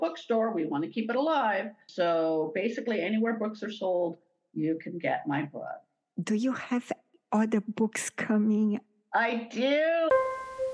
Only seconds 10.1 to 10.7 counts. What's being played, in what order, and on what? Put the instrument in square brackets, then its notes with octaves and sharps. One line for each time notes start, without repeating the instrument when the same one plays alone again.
[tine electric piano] C5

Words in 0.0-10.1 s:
bookstore. We want to keep it alive. So basically anywhere books are sold, you can get my book. Do you have other books coming I do,